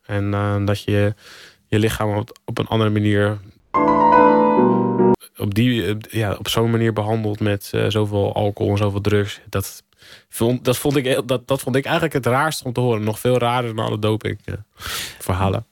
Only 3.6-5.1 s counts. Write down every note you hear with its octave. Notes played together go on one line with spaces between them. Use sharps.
E3 A3 D4 C6
B5
A#5
E3 A3 D4 B4 B5
B2 G3 A#3
B2 G3 A#3